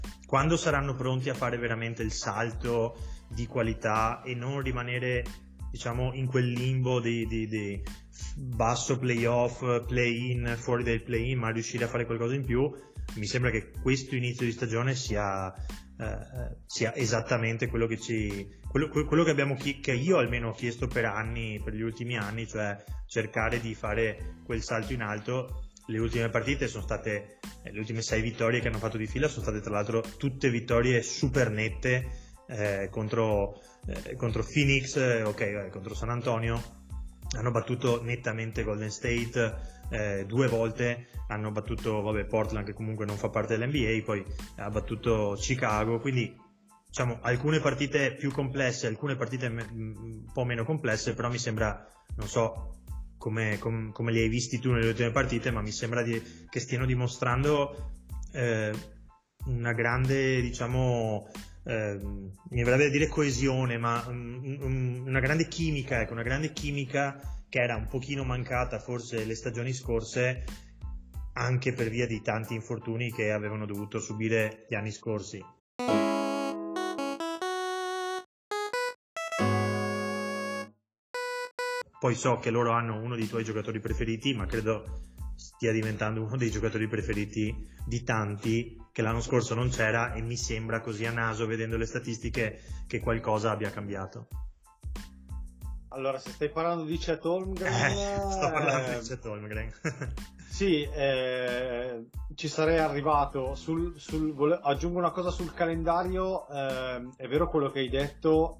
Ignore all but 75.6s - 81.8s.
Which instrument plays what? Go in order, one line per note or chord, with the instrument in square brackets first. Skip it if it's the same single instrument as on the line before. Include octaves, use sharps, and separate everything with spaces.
[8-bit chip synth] B3
[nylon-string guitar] G#3 E4 B4 E5 [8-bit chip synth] C#4
[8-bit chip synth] F#4
C#4
E4
F#4
G#4
B4
E5
E5
[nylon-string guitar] G#2 G#3 B3 F#4 [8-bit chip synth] C#5
[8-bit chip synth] B4
B4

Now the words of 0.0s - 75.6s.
quando saranno pronti a fare veramente il salto di qualità e non rimanere diciamo in quel limbo di, di- di basso playoff, play-in, fuori dal play-in, ma riuscire a fare qualcosa in più, mi sembra che questo inizio di stagione sia, eh, sia esattamente quello che ci quello, que- quello che abbiamo chi- che io almeno ho chiesto per anni, per gli ultimi anni, cioè cercare di fare quel salto in alto. Le ultime partite sono state, eh, le ultime sei vittorie che hanno fatto di fila sono state tra l'altro tutte vittorie super nette eh, contro, eh, contro Phoenix, eh, ok, eh, contro San Antonio. Hanno battuto nettamente Golden State eh, due volte, hanno battuto vabbè, Portland che comunque non fa parte dell'NBA, poi ha battuto Chicago, quindi diciamo alcune partite più complesse, alcune partite me- un po' meno complesse, però mi sembra, non so come, com- come li hai visti tu nelle ultime partite, ma mi sembra di- che stiano dimostrando eh, una grande, diciamo, ehm, mi verrebbe da dire coesione, ma un- una grande chimica, ecco, una grande chimica che era un pochino mancata forse le stagioni scorse, anche per via di tanti infortuni che avevano dovuto subire gli anni scorsi.